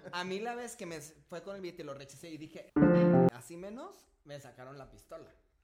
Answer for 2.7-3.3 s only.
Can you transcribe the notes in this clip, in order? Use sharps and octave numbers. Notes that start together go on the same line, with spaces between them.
D3
F3
C3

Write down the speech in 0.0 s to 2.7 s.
A mí la vez que me fue con el billete y lo rechacé y dije,